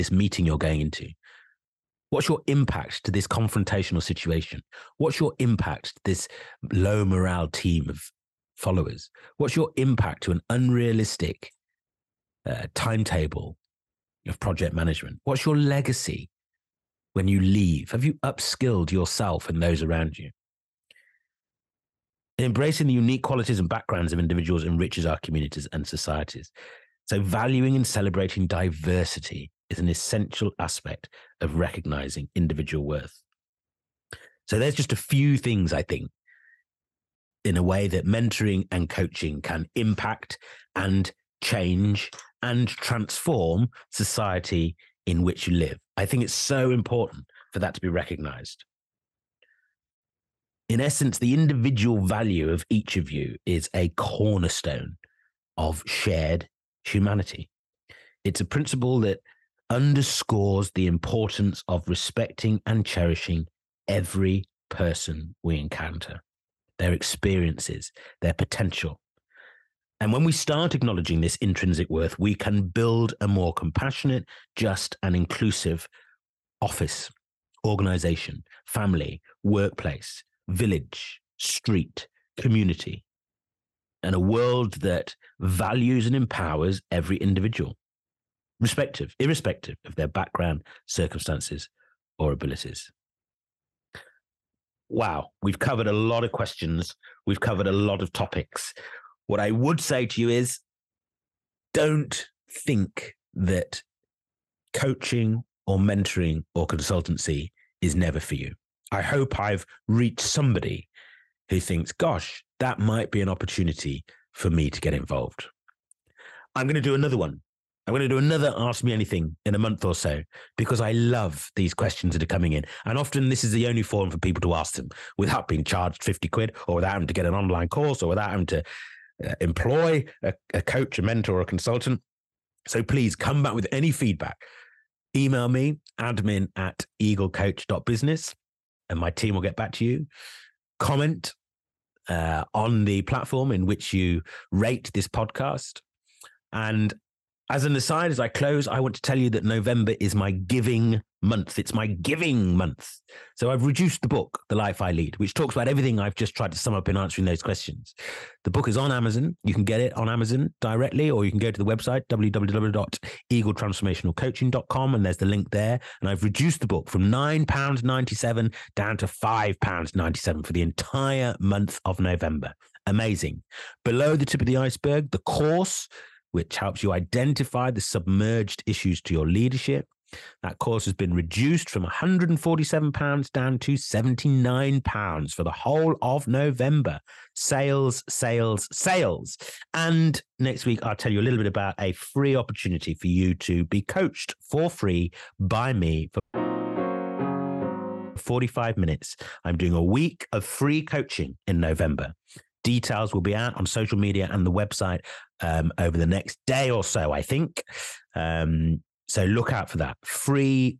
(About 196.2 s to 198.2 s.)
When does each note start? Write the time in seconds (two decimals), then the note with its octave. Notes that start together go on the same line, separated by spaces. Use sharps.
196.34 A#2 F#3 C4 D#4
196.76 F#3 A#3 C#4 F#4 C5
197.19 F#2 C#3 F#3 C#4 G#4
197.61 G#2 F#3 C4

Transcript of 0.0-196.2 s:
this meeting you're going into? What's your impact to this confrontational situation? What's your impact to this low morale team of followers? What's your impact to an unrealistic uh, timetable of project management? What's your legacy when you leave? Have you upskilled yourself and those around you? Embracing the unique qualities and backgrounds of individuals enriches our communities and societies. So, valuing and celebrating diversity is an essential aspect of recognizing individual worth. So, there's just a few things I think in a way that mentoring and coaching can impact and change and transform society in which you live. I think it's so important for that to be recognized. In essence, the individual value of each of you is a cornerstone of shared humanity. It's a principle that underscores the importance of respecting and cherishing every person we encounter, their experiences, their potential, and when we start acknowledging this intrinsic worth, we can build a more compassionate, just, and inclusive office, organization, family, workplace, village, street, community, and a world that values and empowers every individual. respective, irrespective of their background, circumstances, or abilities. Wow, we've covered a lot of questions. We've covered a lot of topics. What I would say to you is don't think that coaching or mentoring or consultancy is never for you. I hope I've reached somebody who thinks, gosh, that might be an opportunity for me to get involved. I'm going to do another one. I'm going to do another Ask Me Anything in a month or so because I love these questions that are coming in. And often this is the only forum for people to ask them without being charged 50 quid or without having to get an online course or without having to employ a, a coach, a mentor, or a consultant. So please come back with any feedback. Email me, admin at eaglecoach.business, and my team will get back to you. Comment uh, on the platform in which you rate this podcast. And as an aside, as I close, I want to tell you that November is my giving month. It's my giving month. So I've reduced the book, The Life I Lead, which talks about everything I've just tried to sum up in answering those questions. The book is on Amazon. You can get it on Amazon directly, or you can go to the website, www.eagletransformationalcoaching.com, and there's the link there. And I've reduced the book from £9.97 down to £5.97 for the entire month of November. Amazing. Below the tip of the iceberg, the course which helps you identify the submerged issues to your leadership. That course has been reduced from £147 down to £79 for the whole of November. Sales, sales, sales. And next week, I'll tell you a little bit about a free opportunity for you to be coached for free by me for